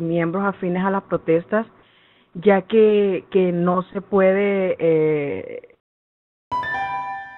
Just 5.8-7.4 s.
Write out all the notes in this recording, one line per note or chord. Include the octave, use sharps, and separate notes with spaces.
B5
A6
G5